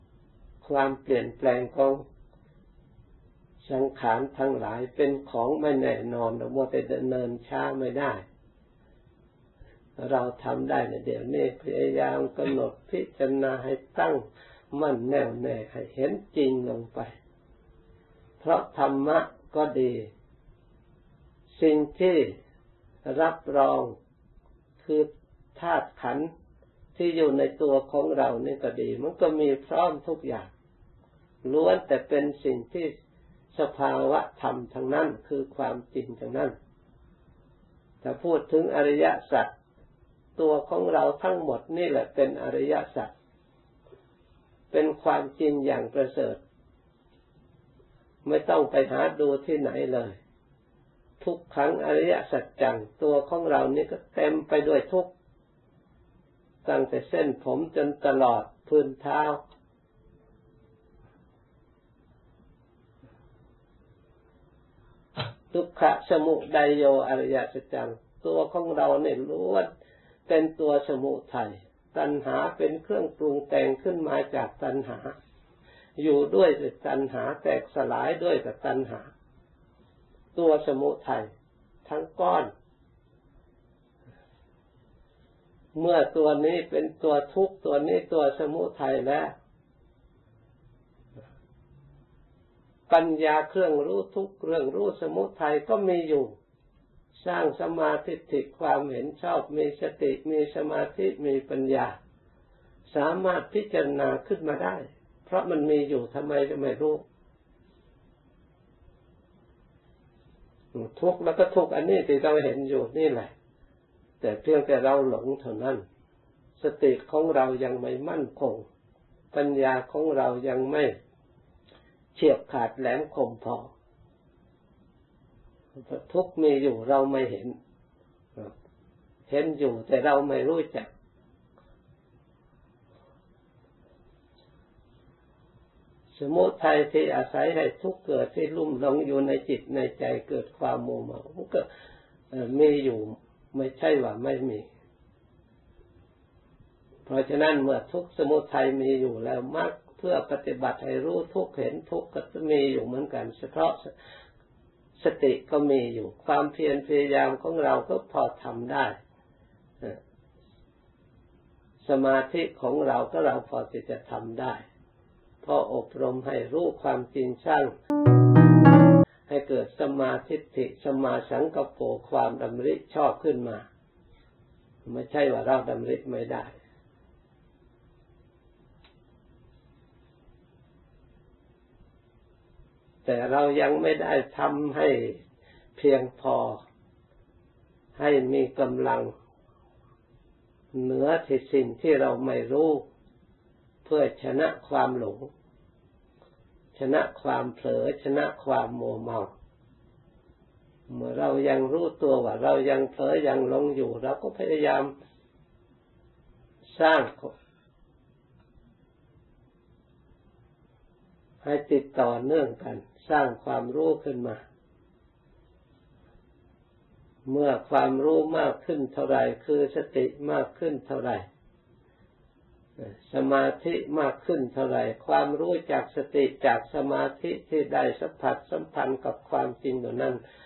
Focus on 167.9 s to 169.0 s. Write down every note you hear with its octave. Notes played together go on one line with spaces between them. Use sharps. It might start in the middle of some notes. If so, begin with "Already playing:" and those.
Already playing: D4
B2
E3 D#4
E3 C#4
D4
C#4